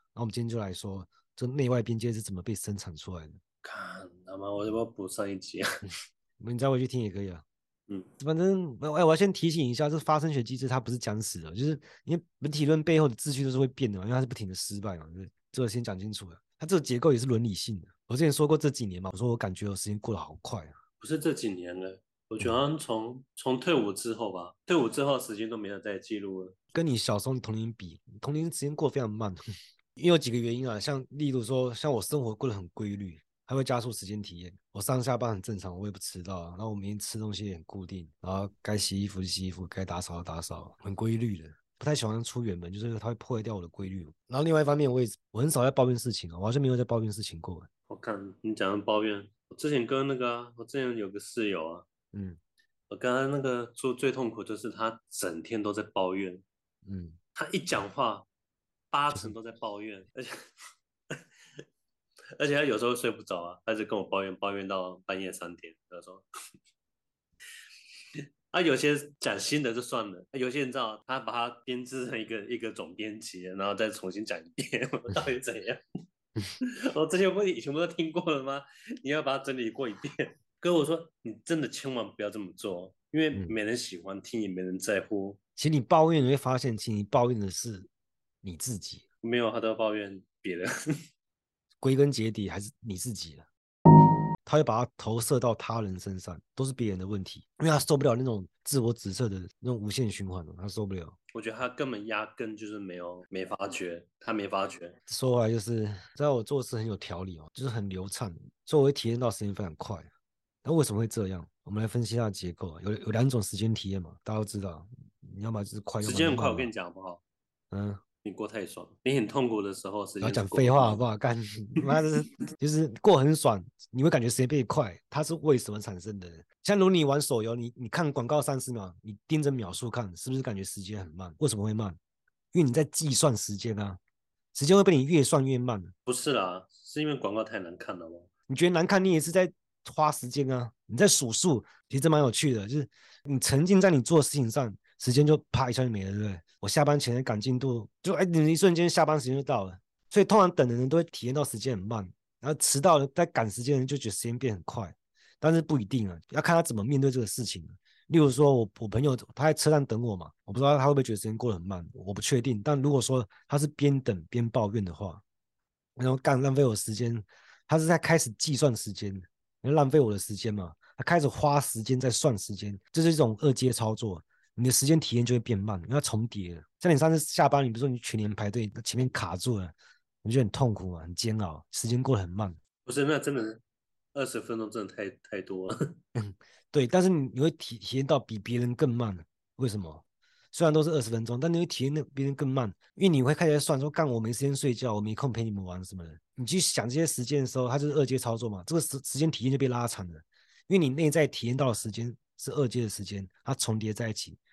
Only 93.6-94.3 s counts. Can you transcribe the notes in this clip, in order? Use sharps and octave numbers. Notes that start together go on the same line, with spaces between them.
G#1 A#5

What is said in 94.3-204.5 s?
他会把它投射到他人身上，都是别人的问题，因为他受不了那种自我指责的那种无限循环，他受不了。我觉得他根本压根就是没有没发觉，他没发觉。说回来就是，在我做事很有条理哦，就是很流畅，所以我会体验到时间非常快。那为什么会这样？我们来分析一下结构。有有两种时间体验嘛，大家都知道，你要么就是快，时间很快。我跟你讲好不好？嗯。你过太爽，你很痛苦的时候，时间讲废话好不好？干妈的，就是过很爽，你会感觉时间变快，它是为什么产生的？像如你玩手游，你你看广告三十秒，你盯着秒数看，是不是感觉时间很慢？为什么会慢？因为你在计算时间啊，时间会被你越算越慢。不是啦，是因为广告太难看了吗？你觉得难看，你也是在花时间啊，你在数数，其实这蛮有趣的，就是你沉浸在你做的事情上。时间就啪一下就没了，对不对？我下班前赶进度，就哎，你一瞬间下班时间就到了。所以通常等的人都会体验到时间很慢，然后迟到了在赶时间的人就觉得时间变很快，但是不一定啊，要看他怎么面对这个事情。例如说我我朋友他在车站等我嘛，我不知道他会不会觉得时间过得很慢，我不确定。但如果说他是边等边抱怨的话，然后干浪费我时间，他是在开始计算时间，浪费我的时间嘛，他开始花时间在算时间，这是一种二阶操作。你的时间体验就会变慢，因为重叠了。像你上次下班，你比如说你全年排队，前面卡住了，你就很痛苦啊，很煎熬，时间过得很慢。不是，那真的二十分钟真的太太多了。嗯，对，但是你你会体体验到比别人更慢。为什么？虽然都是二十分钟，但你会体验那别人更慢，因为你会开始算说，干我没时间睡觉，我没空陪你们玩什么的。你去想这些时间的时候，它就是二阶操作嘛，这个时时间体验就被拉长了，因为你内在体验到的时间。是二阶的时间，它重叠在一起。